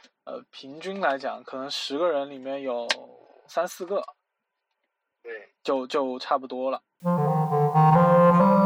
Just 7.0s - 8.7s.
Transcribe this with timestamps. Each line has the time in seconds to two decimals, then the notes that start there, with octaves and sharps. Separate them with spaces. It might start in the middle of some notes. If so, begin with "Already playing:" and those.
7.04 F3
7.18 D3
7.27 D#3
7.50 D3
7.73 D#3
7.91 D#3
7.95 F3
8.31 F3
8.40 G3